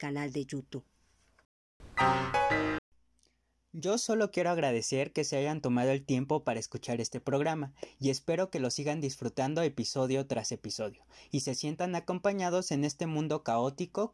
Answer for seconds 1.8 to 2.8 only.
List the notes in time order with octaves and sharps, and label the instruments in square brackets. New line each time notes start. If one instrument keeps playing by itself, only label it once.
[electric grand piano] F#2 C3 G5 A#5 D#6 B6
B4 C#5 G#5
G#1 D#3 B6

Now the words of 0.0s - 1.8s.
canal de YouTube.